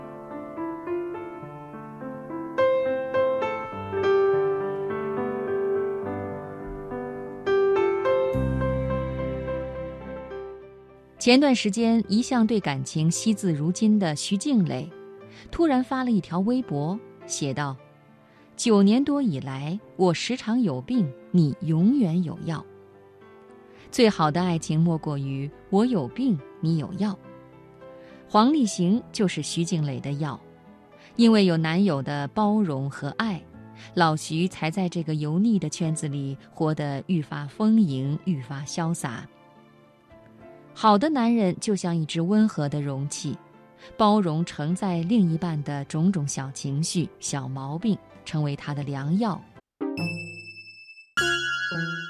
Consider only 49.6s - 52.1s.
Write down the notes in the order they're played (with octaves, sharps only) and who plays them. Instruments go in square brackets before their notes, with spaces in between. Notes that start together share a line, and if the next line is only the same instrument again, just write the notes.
[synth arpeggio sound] C#4 D#4 G4
[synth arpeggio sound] G#2 E3 F3 [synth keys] E7
[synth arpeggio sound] C#2 F4 [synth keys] F6 F#6 G#6
[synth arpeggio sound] E3 F3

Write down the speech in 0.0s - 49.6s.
前段时间，一向对感情惜字如金的徐静蕾，突然发了一条微博，写道：“九年多以来，我时常有病，你永远有药。最好的爱情莫过于我有病，你有药。”黄立行就是徐静蕾的药，因为有男友的包容和爱，老徐才在这个油腻的圈子里活得愈发丰盈，愈发潇洒。好的男人就像一只温和的容器，包容承载另一半的种种小情绪、小毛病，成为他的良药，